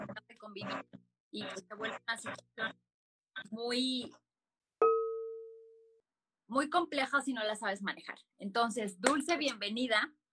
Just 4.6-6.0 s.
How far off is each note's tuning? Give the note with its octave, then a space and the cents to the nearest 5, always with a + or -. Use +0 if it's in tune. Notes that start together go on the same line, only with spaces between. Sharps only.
A4 +45